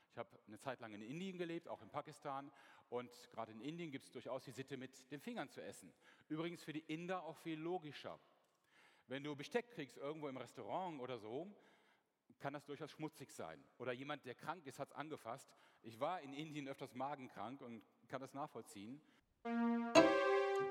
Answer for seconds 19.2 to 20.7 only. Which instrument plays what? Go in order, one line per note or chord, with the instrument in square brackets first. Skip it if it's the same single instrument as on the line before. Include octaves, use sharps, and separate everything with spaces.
[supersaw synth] A#3
[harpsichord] D#4 E4 [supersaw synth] G4 C5 C#5
[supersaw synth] G4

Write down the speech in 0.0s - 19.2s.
Ich habe eine Zeit lang in Indien gelebt, auch in Pakistan. Und gerade in Indien gibt es durchaus die Sitte, mit den Fingern zu essen. Übrigens für die Inder auch viel logischer. Wenn du Besteck kriegst irgendwo im Restaurant oder so, kann das durchaus schmutzig sein. Oder jemand, der krank ist, hat es angefasst. Ich war in Indien öfters magenkrank und kann das nachvollziehen.